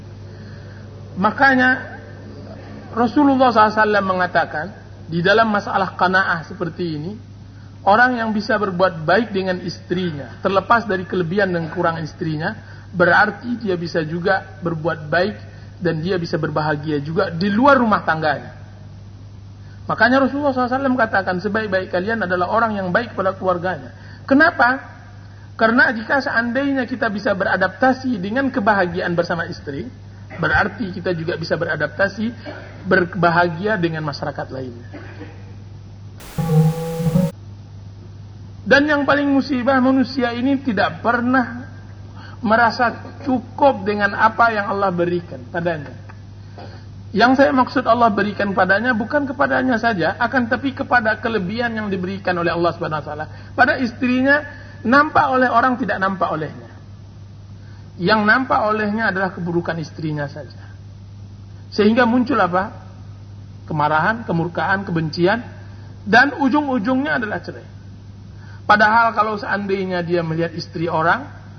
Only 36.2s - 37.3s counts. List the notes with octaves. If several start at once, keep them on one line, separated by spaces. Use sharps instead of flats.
E3
D#3
E3
E3
F#3